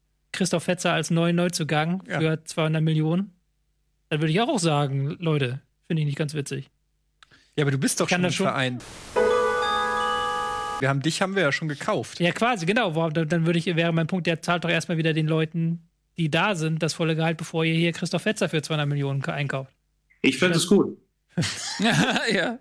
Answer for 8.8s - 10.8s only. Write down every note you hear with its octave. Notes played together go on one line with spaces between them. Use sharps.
A3 G#4 B4
D6
G#5 D#6 G#6
D6 F#7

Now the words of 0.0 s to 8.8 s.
Christoph Fetzer als neuen Neuzugang Ja. für 200 Millionen, dann würde ich auch sagen, Leute, finde ich nicht ganz witzig. Ja, aber du bist doch Kann schon im schon- Verein.